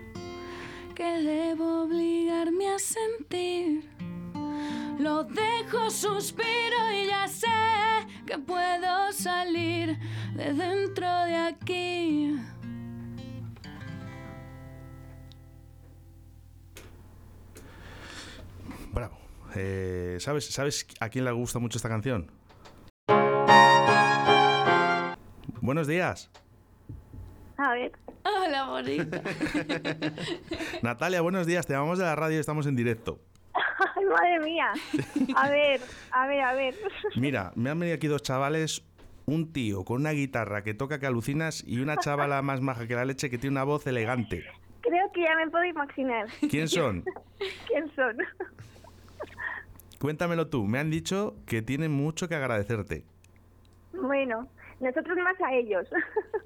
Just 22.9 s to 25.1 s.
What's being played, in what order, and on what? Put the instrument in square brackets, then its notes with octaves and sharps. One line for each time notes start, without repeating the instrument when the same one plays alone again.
[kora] C#3 G#3 C#4 F4
[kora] C#3 G#3 C#4 F4 [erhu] A#5
[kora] C#3 G#3 C#4 F4 [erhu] G#5
[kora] C#3 G#3 C#4 F4 [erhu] G5
[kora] F3 C4 G4 [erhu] F5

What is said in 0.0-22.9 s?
que debo obligarme a sentir. Lo dejo, suspiro y ya sé que puedo salir de dentro de aquí. Bravo. Eh, ¿sabes, ¿Sabes a quién le gusta mucho esta canción?